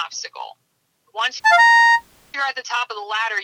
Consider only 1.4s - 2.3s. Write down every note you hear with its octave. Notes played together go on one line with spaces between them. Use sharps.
A5
F5
A#5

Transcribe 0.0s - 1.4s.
obstacle. Once